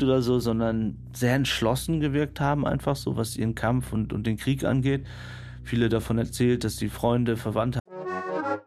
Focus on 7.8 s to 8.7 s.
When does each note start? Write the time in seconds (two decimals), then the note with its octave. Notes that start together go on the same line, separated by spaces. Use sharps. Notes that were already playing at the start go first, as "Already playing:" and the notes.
7.88 D#3 F#3
8.05 F#2 F#4
8.23 D#3 F#3
8.35 D#4
8.41 G#2 C#4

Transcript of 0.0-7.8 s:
oder so, sondern sehr entschlossen gewirkt haben, einfach so, was ihren Kampf und, und den Krieg angeht. Viele davon erzählt, dass sie Freunde, Verwandte